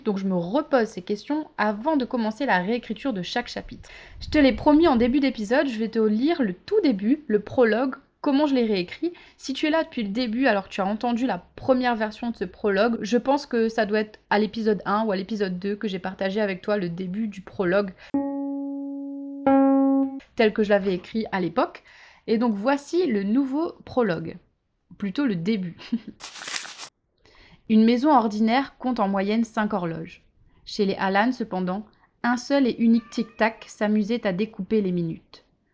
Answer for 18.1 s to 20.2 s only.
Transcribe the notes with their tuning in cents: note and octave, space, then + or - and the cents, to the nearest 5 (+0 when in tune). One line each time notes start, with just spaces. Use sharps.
C#4 +10
C#4 -35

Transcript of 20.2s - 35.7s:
tel que je l'avais écrit à l'époque. Et donc voici le nouveau prologue plutôt le début. Une maison ordinaire compte en moyenne 5 horloges. Chez les Alan, cependant, un seul et unique tic-tac s'amusait à découper les minutes.